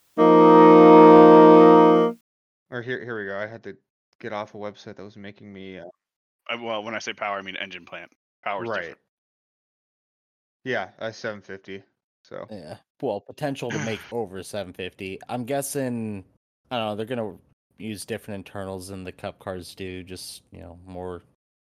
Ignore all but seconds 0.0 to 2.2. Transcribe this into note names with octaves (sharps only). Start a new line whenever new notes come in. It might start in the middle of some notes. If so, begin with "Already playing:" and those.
F3 A#3 D#4